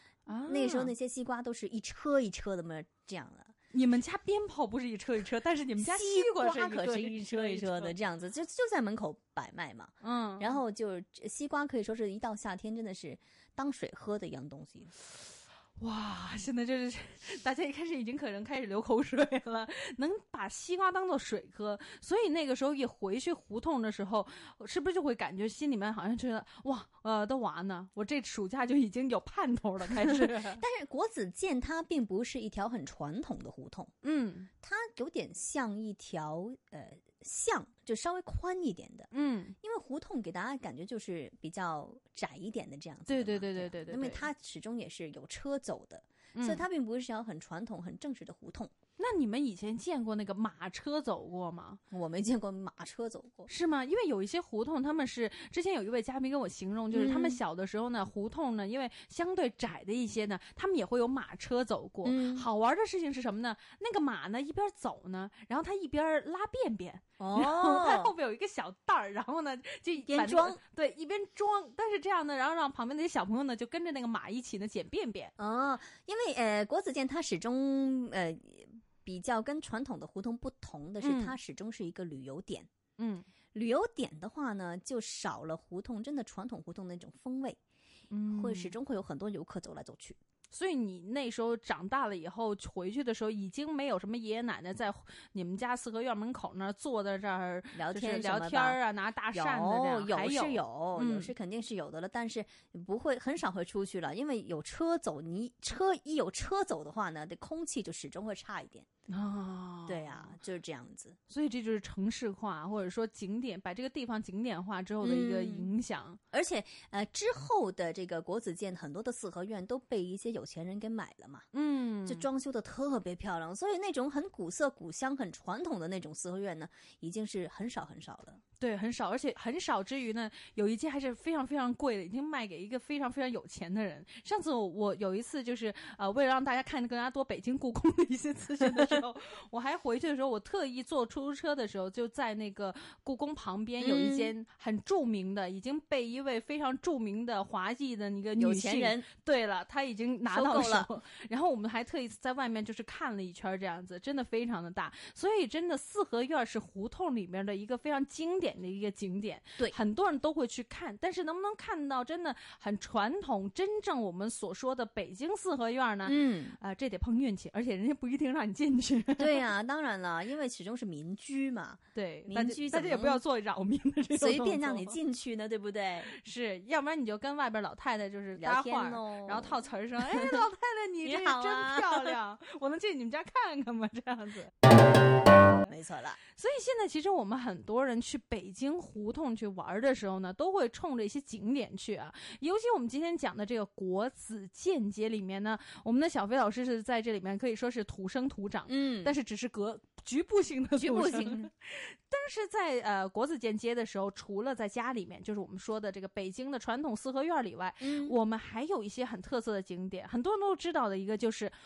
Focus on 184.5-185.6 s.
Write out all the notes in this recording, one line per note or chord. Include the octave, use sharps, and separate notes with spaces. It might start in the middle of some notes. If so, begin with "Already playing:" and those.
C3
A#2
C3
C3
G2